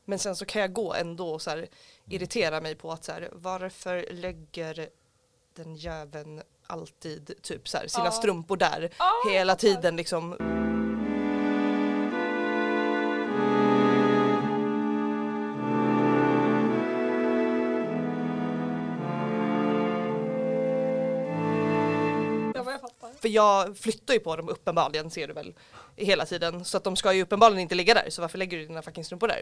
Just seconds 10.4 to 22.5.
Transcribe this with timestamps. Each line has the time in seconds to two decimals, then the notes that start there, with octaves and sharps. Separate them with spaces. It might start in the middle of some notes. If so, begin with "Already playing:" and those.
Already playing: D2 C3 E3 A3
11.00 G#3 B3 D4
12.14 A3 D4 F4 B4
13.28 C3 G#3 B3 D4 G#4
14.43 D3 A3 D4 G#4
15.57 D2 C3 E3 A3 D4
16.71 B2 B3 E4 A4 E5
17.86 G#2 E3 B3
19.00 D2 D3 F3
20.14 E3 A3 C4
21.28 A2 E3 A3 D4